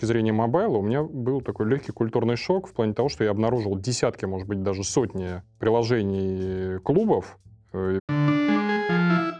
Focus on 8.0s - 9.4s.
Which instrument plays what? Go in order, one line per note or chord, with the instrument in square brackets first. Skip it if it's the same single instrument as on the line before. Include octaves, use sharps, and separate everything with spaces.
[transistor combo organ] D3
D4
G#3
G#4
F3
E4